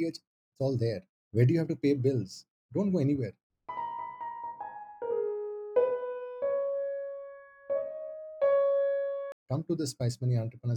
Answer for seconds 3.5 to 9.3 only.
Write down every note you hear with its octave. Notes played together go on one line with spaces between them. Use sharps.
B5
A#5
B5
A#5
A#5
G#5
A#4
G#4
B4
C#5
C#5
D#5
C#5